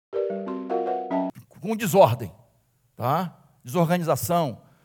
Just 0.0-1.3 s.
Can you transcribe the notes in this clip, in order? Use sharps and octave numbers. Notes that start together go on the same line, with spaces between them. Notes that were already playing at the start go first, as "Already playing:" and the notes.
G4 A#4 B4 D5
G3
C4 F#4 C6
F4 F#4 A#4 D#5 F5 F#5
B4 C#5 E5 F#5
F#3 C#4 D#5 E5 G5 A5